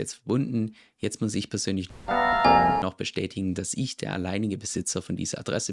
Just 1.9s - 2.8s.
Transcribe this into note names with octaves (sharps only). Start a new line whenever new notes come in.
G3 B3 E5 F5 A5 A#5
C2 F2 A#3 G#5